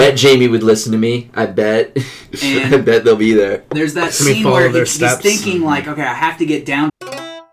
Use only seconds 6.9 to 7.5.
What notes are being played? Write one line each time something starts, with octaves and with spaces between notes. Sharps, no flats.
F#4
C4
C#4
E4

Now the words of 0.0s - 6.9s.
I bet Jaime would listen to me. I bet. And- I bet they'll be there. There's that me scene where he, he's thinking like, okay, I have to get down